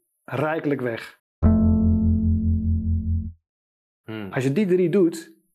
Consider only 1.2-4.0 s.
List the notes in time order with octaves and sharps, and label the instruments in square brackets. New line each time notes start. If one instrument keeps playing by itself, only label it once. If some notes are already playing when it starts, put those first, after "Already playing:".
[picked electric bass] E1 F2 A3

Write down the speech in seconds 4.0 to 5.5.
Mm. Als je die drie doet,